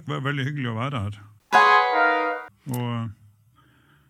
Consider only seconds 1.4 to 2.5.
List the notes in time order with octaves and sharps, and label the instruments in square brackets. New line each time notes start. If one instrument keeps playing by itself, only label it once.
[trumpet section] G#4 G#5 C6 [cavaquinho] B4 C#5 F#5
[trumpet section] D#4 A#4 F5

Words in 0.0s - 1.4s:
Det var veldig hyggelig å være her.